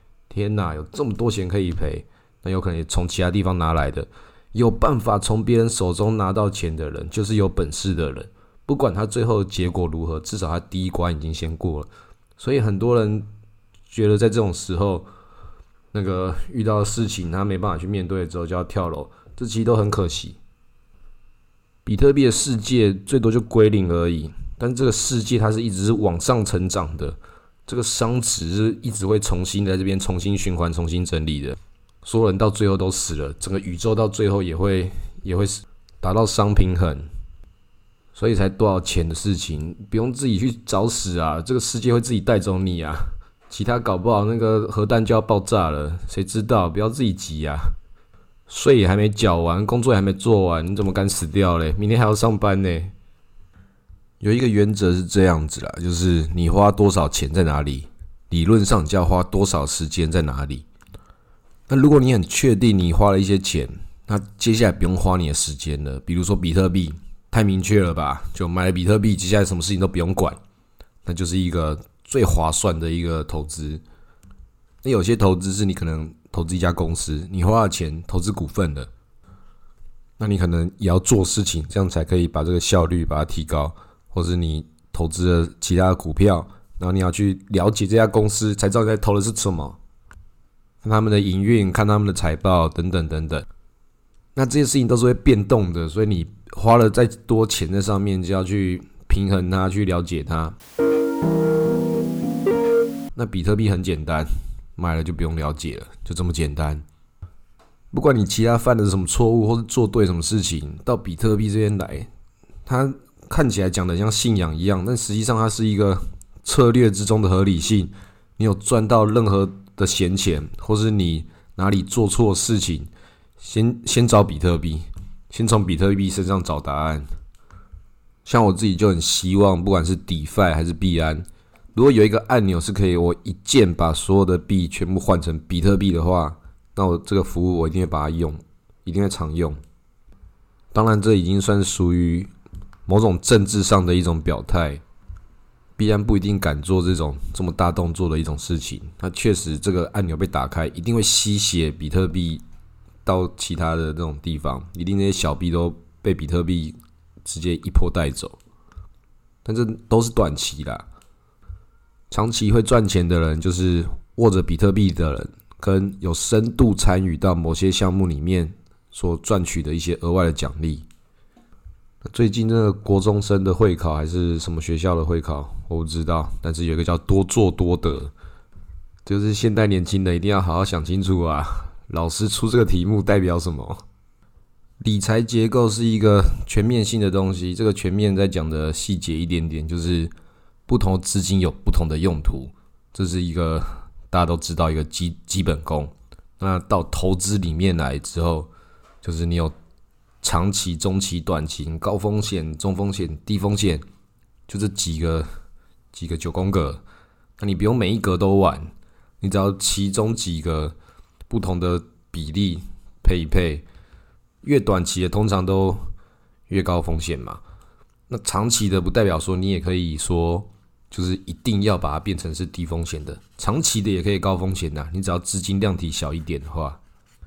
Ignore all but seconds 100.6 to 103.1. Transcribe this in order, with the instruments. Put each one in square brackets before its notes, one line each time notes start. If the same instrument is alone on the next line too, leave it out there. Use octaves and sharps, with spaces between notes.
[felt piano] C#4 E4 [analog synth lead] A#4
[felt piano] E3 G3
G3 B3
G3 B3
A#3 C#4
[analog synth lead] G4
[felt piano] A#3 C#4 [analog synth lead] A#4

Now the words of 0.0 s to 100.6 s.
天哪，有这么多钱可以赔，那有可能从其他地方拿来的。有办法从别人手中拿到钱的人，就是有本事的人。不管他最后结果如何，至少他第一关已经先过了。所以很多人觉得在这种时候，那个遇到事情他没办法去面对之后就要跳楼，这其实都很可惜。比特币的世界最多就归零而已，但这个世界它是一直是往上成长的，这个商值是一直会重新在这边重新循环、重新整理的。所有人到最后都死了，整个宇宙到最后也会也会达到商平衡，所以才多少钱的事情，不用自己去找死啊！这个世界会自己带走你啊！其他搞不好那个核弹就要爆炸了，谁知道？不要自己急啊！税也还没缴完，工作也还没做完，你怎么敢死掉嘞？明天还要上班呢。有一个原则是这样子啦，就是你花多少钱在哪里，理论上就要花多少时间在哪里。那如果你很确定你花了一些钱，那接下来不用花你的时间了。比如说比特币，太明确了吧？就买了比特币，接下来什么事情都不用管，那就是一个最划算的一个投资。那有些投资是你可能投资一家公司，你花了钱投资股份的，那你可能也要做事情，这样才可以把这个效率把它提高。或者你投资了其他的股票，然后你要去了解这家公司，才知道你在投的是什么。看他们的营运，看他们的财报等等等等，那这些事情都是会变动的，所以你花了再多钱在上面，就要去平衡它，去了解它。